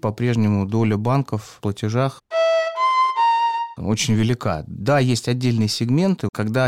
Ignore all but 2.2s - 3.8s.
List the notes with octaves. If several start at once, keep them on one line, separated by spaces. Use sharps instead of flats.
E5
C6
A#5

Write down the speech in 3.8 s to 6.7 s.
очень велика. Да, есть отдельные сегменты, когда